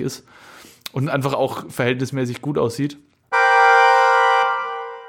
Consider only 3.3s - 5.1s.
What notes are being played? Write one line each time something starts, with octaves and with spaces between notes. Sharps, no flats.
A#4 C5 G5 B5 D6 F#6